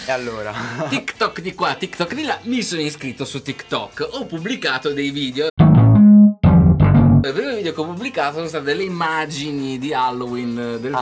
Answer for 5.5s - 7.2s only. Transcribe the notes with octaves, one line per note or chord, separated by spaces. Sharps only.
G#1 D#3 F#3 A3
A1 A2 C#4
G#3
G1 E2 F3 G3
G1 G2 B2 D3
G1 C#3 A#3